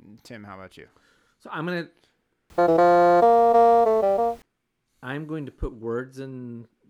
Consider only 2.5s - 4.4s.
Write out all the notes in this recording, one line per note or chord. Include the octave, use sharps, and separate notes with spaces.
F3
E3
F3
A#3
A#3
A3
G3
A#3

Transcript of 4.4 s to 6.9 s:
I'm going to put words in